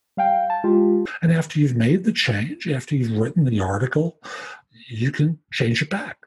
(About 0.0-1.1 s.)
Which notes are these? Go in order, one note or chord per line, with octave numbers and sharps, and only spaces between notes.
G3 F5 G5
A5
G#3 F4 G4